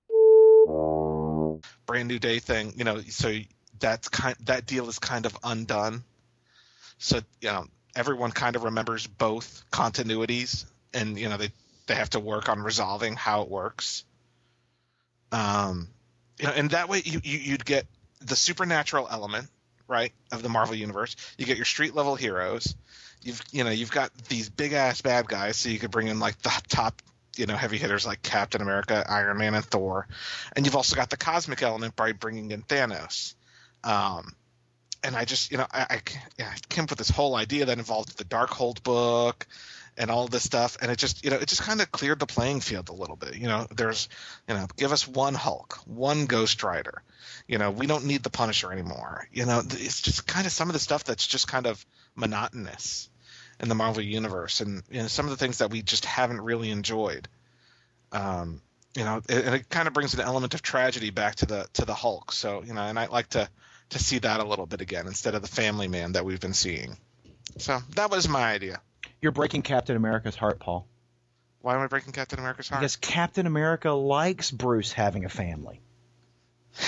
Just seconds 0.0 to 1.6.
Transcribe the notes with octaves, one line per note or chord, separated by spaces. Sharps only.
A4
D#2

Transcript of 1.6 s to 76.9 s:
brand new day thing, you know, so that's kind that deal is kind of undone. So you know, everyone kind of remembers both continuities, and you know they they have to work on resolving how it works. Um, you know, and that way you, you you'd get the supernatural element, right, of the Marvel universe. You get your street level heroes. You've you know you've got these big ass bad guys, so you could bring in like the top you know heavy hitters like Captain America, Iron Man, and Thor, and you've also got the cosmic element by bringing in Thanos. Um, and I just, you know, I, I, I came up with this whole idea that involved the Darkhold book and all this stuff, and it just, you know, it just kind of cleared the playing field a little bit. You know, there's, you know, give us one Hulk, one Ghost Rider. You know, we don't need the Punisher anymore. You know, it's just kind of some of the stuff that's just kind of monotonous in the Marvel universe, and you know, some of the things that we just haven't really enjoyed. Um, you know, and it kind of brings an element of tragedy back to the to the Hulk. So you know, and I like to to see that a little bit again instead of the Family Man that we've been seeing. So that was my idea. You're breaking Captain America's heart, Paul. Why am I breaking Captain America's heart? Because Captain America likes Bruce having a family.